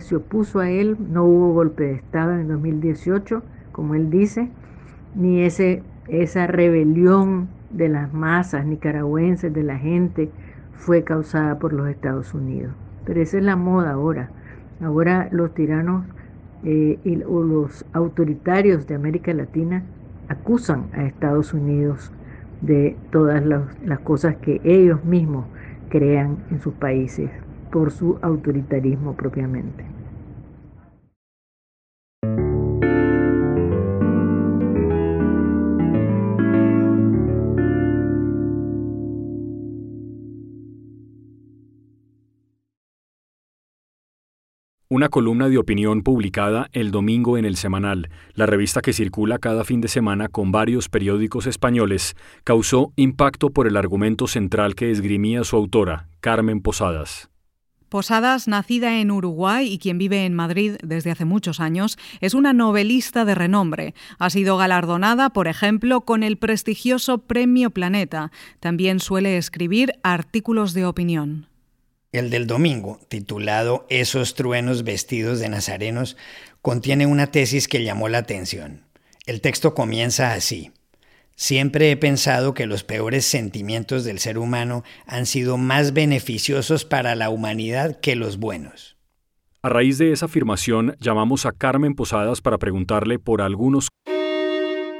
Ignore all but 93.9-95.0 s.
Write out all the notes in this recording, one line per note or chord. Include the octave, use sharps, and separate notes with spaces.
D#4 F#4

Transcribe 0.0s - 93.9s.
se opuso a él, no hubo golpe de Estado en 2018, como él dice, ni ese, esa rebelión de las masas nicaragüenses, de la gente, fue causada por los Estados Unidos. Pero esa es la moda ahora. Ahora los tiranos eh, y, o los autoritarios de América Latina acusan a Estados Unidos de todas las cosas que ellos mismos crean en sus países por su autoritarismo propiamente. Una columna de opinión publicada el domingo en El Semanal, la revista que circula cada fin de semana con varios periódicos españoles, causó impacto por el argumento central que esgrimía su autora, Carmen Posadas. Posadas, nacida en Uruguay y quien vive en Madrid desde hace muchos años, es una novelista de renombre. Ha sido galardonada, por ejemplo, con el prestigioso Premio Planeta. También suele escribir artículos de opinión. El del domingo, titulado Esos truenos vestidos de nazarenos, contiene una tesis que llamó la atención. El texto comienza así. Siempre he pensado que los peores sentimientos del ser humano han sido más beneficiosos para la humanidad que los buenos. A raíz de esa afirmación, llamamos a Carmen Posadas para preguntarle por algunos